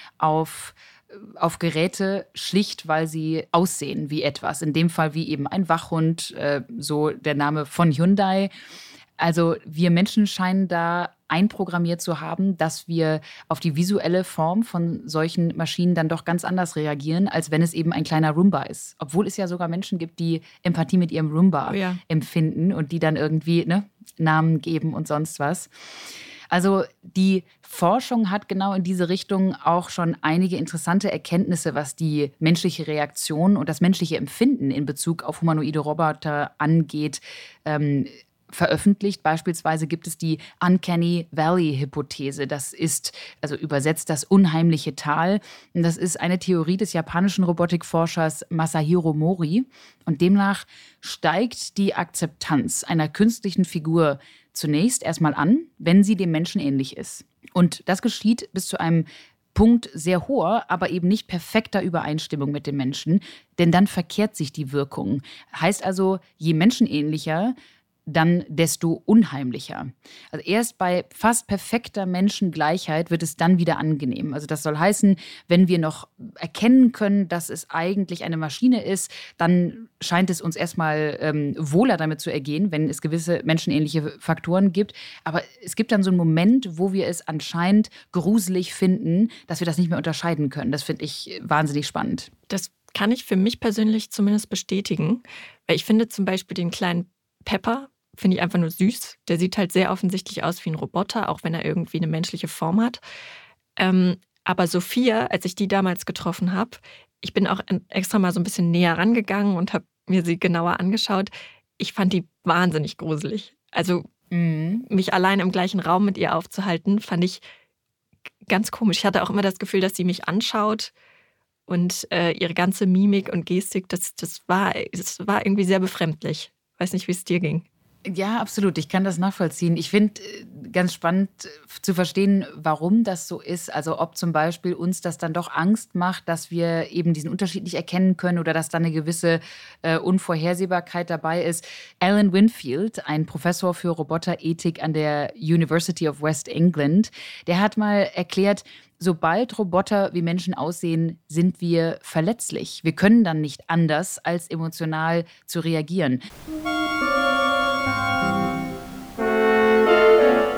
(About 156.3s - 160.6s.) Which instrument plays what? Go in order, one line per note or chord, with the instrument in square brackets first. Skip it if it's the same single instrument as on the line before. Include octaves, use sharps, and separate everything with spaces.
[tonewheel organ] D#4
[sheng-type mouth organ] F5 C#6
[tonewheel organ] C4 C#5 [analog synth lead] D5
[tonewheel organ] G#2 [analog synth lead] C4
[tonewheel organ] E3 G3
[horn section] A3 C4 F#4
[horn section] F4 D#5 F5 [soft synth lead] A4
[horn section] A3 B3 C#4 [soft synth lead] D5